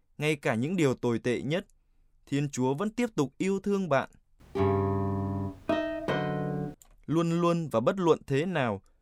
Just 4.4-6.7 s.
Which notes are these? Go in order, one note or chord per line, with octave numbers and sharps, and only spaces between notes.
G2 C#3 G4
D#4 D#5 E5
F#2 D3 B4 C5 D#5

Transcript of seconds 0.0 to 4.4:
ngay cả những điều tồi tệ nhất, Thiên Chúa vẫn tiếp tục yêu thương bạn.